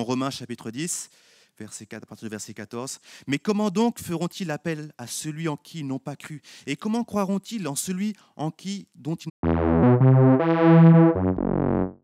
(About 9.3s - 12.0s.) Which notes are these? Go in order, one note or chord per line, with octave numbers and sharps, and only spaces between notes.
E2
B2
C3
E3
E3
F#2
F#1